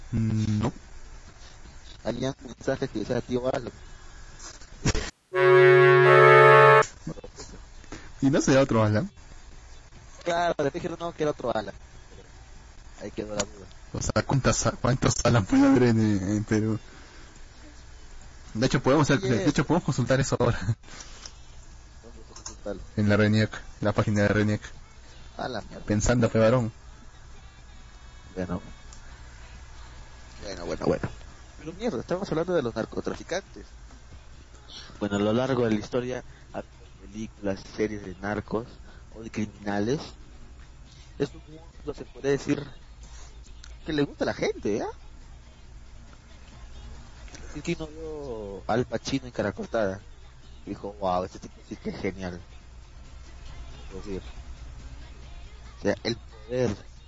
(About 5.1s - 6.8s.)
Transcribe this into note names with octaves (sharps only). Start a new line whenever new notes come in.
C#3 F#4 C#5
A4 C#5 D#5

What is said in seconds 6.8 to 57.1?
¿Y no será otro Alan? Claro, después dijeron no, que era otro Alan. Ahí quedó la duda. O sea, ¿cuántas, ¿cuántos Alan puede haber en, en Perú? De hecho, podemos de hecho, podemos consultar eso ahora. ¿Dónde fue su total? En la RENIEC, en la página de RENIEC. A la mierda. Pensando, fue varón. Bueno. Bueno, bueno, bueno. Pero mierda, estamos hablando de los narcotraficantes. Bueno, a lo largo de la historia, películas, series de narcos o de criminales. Es un mundo, se puede decir, que le gusta a la gente. Y que no vio al Pacino en Caracotada. Dijo, wow, este tipo sí que es genial. Es decir, o sea, el poder,